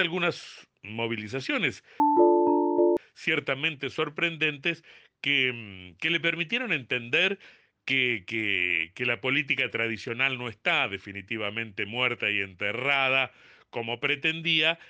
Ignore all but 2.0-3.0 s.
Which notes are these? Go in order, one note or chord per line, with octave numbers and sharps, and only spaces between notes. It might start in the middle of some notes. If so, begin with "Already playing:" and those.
Already playing: D4 A5
F4 A4 D5
D4 A#5
F4 A4 D5